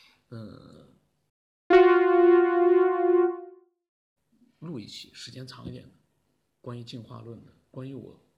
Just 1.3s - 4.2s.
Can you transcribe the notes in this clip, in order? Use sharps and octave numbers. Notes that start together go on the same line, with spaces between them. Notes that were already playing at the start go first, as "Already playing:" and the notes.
F4 F#4